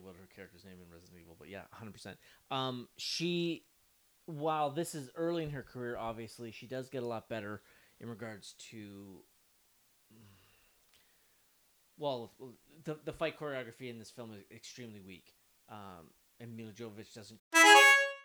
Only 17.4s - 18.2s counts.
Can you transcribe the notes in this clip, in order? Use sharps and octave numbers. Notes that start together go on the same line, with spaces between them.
E4
G#4
C#5